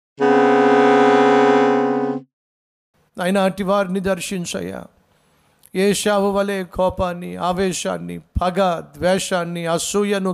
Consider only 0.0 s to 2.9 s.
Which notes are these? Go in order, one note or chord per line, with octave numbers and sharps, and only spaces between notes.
C#3 B3 C4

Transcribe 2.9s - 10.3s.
ఆయన అటు వారిని దర్శించయ్యా. ఏషావు వలె కోపాన్ని ఆవేశాన్ని పగ ద్వేషాన్ని అసూయను